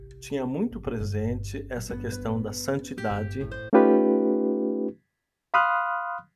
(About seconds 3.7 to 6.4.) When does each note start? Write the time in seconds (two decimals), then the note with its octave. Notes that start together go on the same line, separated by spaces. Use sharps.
3.73 A3 C#4 D#4 F4 G4 B4
5.54 F5 B5 C6 D#6 F6 F#6